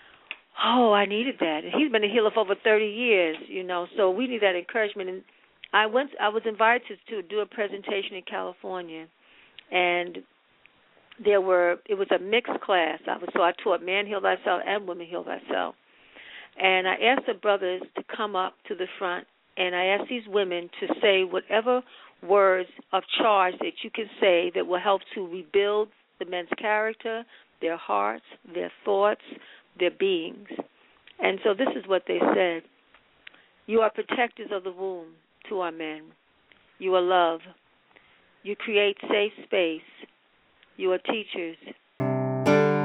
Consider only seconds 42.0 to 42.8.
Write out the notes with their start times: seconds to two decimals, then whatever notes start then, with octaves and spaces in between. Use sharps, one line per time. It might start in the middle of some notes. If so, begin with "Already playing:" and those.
Already playing: C3 G3 D4
42.46 D3 G3 D4